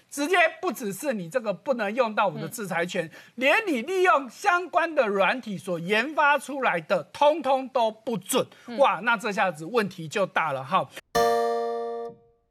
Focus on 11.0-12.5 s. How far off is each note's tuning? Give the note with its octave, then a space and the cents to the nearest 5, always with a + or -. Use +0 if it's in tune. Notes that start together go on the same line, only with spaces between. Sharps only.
A#3 +0 D5 +10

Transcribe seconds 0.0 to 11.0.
直接不只是你这个不能用到我的制裁权，连你利用相关的软体所研发出来的，通通都不准。哇，那这下子问题就大了哈。